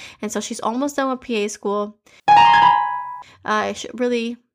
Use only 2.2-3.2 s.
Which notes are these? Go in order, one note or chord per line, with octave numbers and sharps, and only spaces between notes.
G#5
A#5
C6
G#6
B5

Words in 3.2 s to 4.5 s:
Uh, really